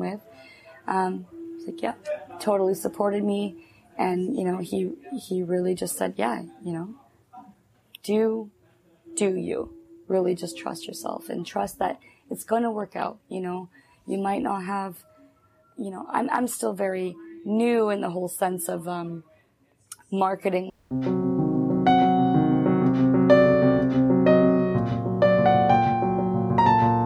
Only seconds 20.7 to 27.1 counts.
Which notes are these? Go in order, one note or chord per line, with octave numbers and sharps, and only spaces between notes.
C3
F#3
C3
D#3
C3
F#3
C3 F#5
F#3
C3
D#3
C3
F#3
C3
C3
F#3
F#3 D5
C3
C3
C3
C3
F#3
F#3 D#5
C3
C3
A#2
A#2
F#3
F#3 D5
A#2
F#5
A#2
A#2 G5
A#2
F#3
F#3
A#2
A#2
A#5
A#2 A5
A#2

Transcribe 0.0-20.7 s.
with, um, was like, yeah, totally supported me. And, you know, he, he really just said, yeah, you know, do, do you really just trust yourself and trust that it's going to work out. You know, you might not have, you know, I'm, I'm still very new in the whole sense of, um, marketing